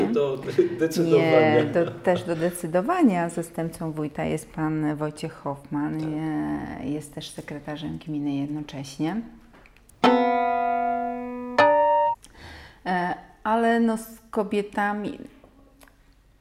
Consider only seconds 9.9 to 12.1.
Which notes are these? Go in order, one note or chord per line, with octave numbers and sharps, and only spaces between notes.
B3 C4 F#4 A4 F5 A#5
D4 G#4 D5 A#5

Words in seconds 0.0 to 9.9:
czy do decydowania? Nie, do, też do decydowania. Zastępcą wójta jest pan Wojciech Hoffman, tak. jest też sekretarzem gminy jednocześnie.